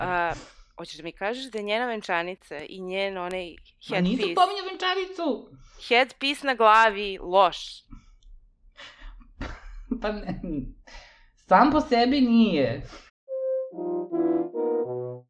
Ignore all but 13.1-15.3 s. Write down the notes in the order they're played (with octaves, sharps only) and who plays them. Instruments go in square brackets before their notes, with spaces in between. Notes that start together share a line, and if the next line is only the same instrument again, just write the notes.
[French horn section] C5
F3 G3 D#4 F4
E3 B3 D4 E4 F4
A#3 B3 D#4 F4 A#4
B2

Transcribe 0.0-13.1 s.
A, hoćeš da mi kažeš da je njena venčanica i njen onaj Ma nisu headpiece, pominja venčanicu! headpiece na glavi loš. Pa ne, sam po sebi nije.